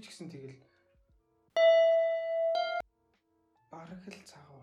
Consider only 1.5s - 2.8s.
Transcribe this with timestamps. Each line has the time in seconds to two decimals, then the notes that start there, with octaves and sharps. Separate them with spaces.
1.57 E5
2.55 F5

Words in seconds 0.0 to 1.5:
ч гэсэн тэгэл